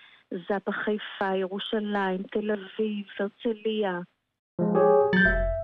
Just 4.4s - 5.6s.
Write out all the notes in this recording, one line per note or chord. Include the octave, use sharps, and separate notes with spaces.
F3 G#3
G4 G#4 C#5
F#3 G6 A6
F1 E5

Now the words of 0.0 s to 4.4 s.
זאפה חיפה, ירושלים, תל אביב, הרצליה,